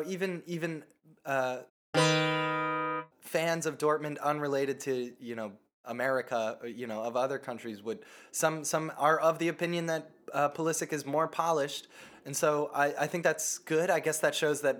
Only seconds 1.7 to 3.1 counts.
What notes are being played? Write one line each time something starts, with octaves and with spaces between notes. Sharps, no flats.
D#3 B4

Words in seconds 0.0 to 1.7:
even even uh,